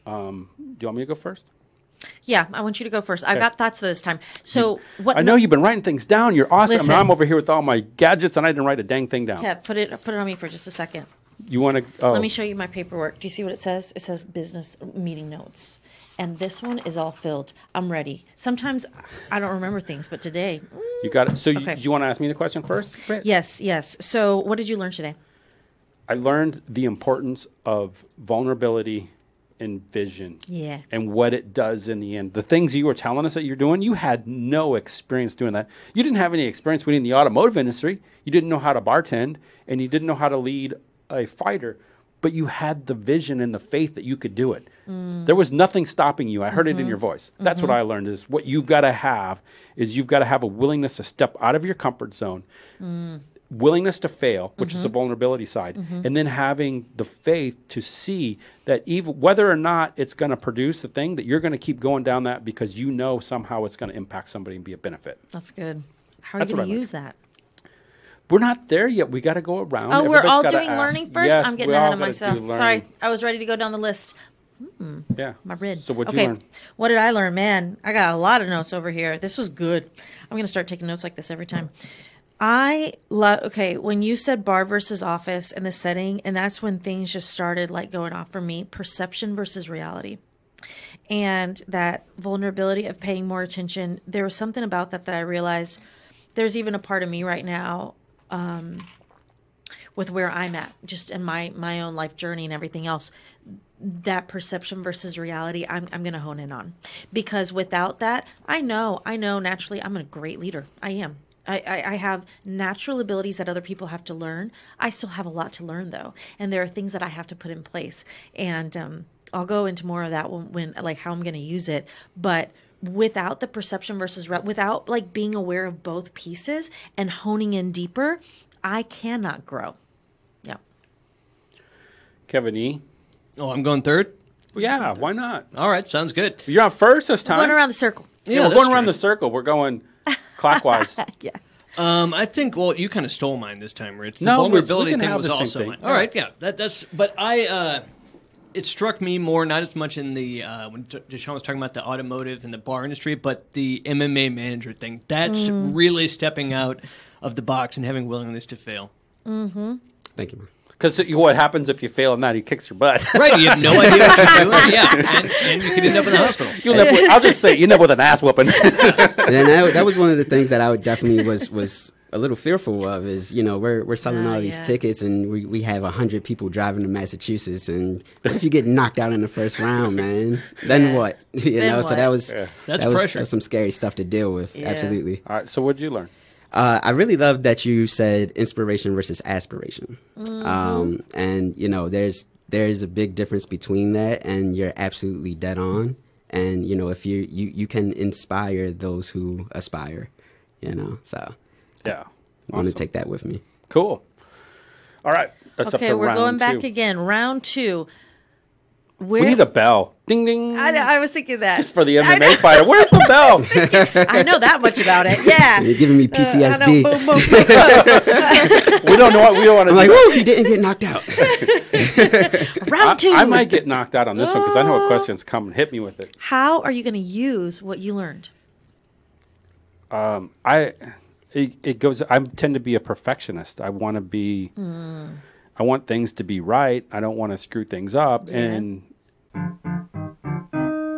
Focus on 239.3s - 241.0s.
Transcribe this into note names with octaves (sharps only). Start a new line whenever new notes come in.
G2 D3 F3
F2 D3 F3
G2 D#3
D#2 D3 F3
D2 C3 D#3 D#4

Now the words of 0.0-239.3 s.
Um, do you want me to go first? yeah, I want you to go first. I've got thoughts this time. So what I know you've been writing things down. You're awesome. Listen. And I'm over here with all my gadgets, and I didn't write a dang thing down. Yeah, put it put it on me for just a second. You want to? Oh, Let me show you my paperwork. Do you see what it says? It says business meeting notes. And this one is all filled. I'm ready. Sometimes I don't remember things, but today, mm, you got it. So, you, Okay. do you want to ask me the question first? Yes, yes. So, what did you learn today? I learned the importance of vulnerability and vision. Yeah. And what it does in the end. The things you were telling us that you're doing, you had no experience doing that. You didn't have any experience within the automotive industry. You didn't know how to bartend and you didn't know how to lead a fighter, but you had the vision and the faith that you could do it. There was nothing stopping you. I heard it in mm-hmm. your voice. Mm-hmm. That's what I learned is what you've got to have is you've got to have a willingness to step out of your comfort zone mm. willingness to fail, which is the mm-hmm. vulnerability side, and then having the faith to see that even whether or not it's going to produce the thing that you're going to keep going down that because you know somehow it's going to impact somebody and be a benefit. That's good. How are That's you going to ure that? We're not there yet. We got to go around. Oh, we're all doing ask. learning first? Yes, I'm getting ahead of myself. Sorry, I was ready to go down the list. Hmm, yeah. My brid. So what'd okay. you learn? What did I learn? Man, I got a lot of notes over here. This was good. I'm going to start taking notes like this every time. I love, okay, when you said bar versus office and the setting, and that's when things just started like going off for me perception versus reality. And that vulnerability of paying more attention, there was something about that that I realized there's even a part of me right now um, with where I'm at, just in my my own life journey and everything else. That perception versus reality, I'm I'm gonna hone in on because without that, I know I know naturally I'm a great leader. I am. I, I, I have natural abilities that other people have to learn. I still have a lot to learn though, and there are things that I have to put in place. And um, I'll go into more of that when, when like how I'm going to use it. But without the perception versus re- without like being aware of both pieces and honing in deeper, I cannot grow. Yeah. Kevin E. Oh, I'm going third. Yeah, why not? All right, sounds good. You're on first this time. Going around the circle. Yeah, we're that's going around the circle. We're going clockwise. Yeah. Um, I think. Well, you kind of stole mine this time, Rich. The No, we- we vulnerability can thing have was the same also thing. mine. All right, yeah, that, that's. But I, uh, it struck me more not as much in the uh, when D- Deshaun was talking about the automotive and the bar industry, but the MMA manager thing. That's really stepping out of the box and having willingness to fail. Mm-hmm. Thank you. Because what happens if you fail in that? He kicks your butt. Right, you have no idea what you're doing. Yeah, and, and you could end up in the hospital. You'll end up with, I'll just say you end up with an ass whooping. and that, that was one of the things that I would definitely was was a little fearful of is you know we're we're selling Ah, all these yeah. tickets and we, we have a hundred people driving to Massachusetts and if you get knocked out in the first round, man? Then Yeah. what? You Then know, so that was That's that was, pressure. that was some scary stuff to deal with. Yeah. Absolutely. All right. So what'd you learn? Uh, I really love that you said inspiration versus aspiration, Mm-hmm. um, and you know there's there's a big difference between that, and you're absolutely dead on. And you know if you you you can inspire those who aspire, you know. So Yeah. I want to take that with me. Cool. All right. That's up Okay, we're round going back two. again. Round two. Where We need a bell. Ding ding. I, know, I was thinking that. Just for the MMA fighter. Where's the bell? I know that much about it. Yeah. You're giving me Uh, I know. PTSD. Boom, boom, boom, boom. we don't know what we don't want to I'm like, do. he didn't get knocked out. Round two. I, I might get knocked out on this one because I know a questions coming. hit me with it. How are you going to use what you learned? Um, I it, it goes. I tend to be a perfectionist. I want to be. I want things to be right. I don't want to screw things up, and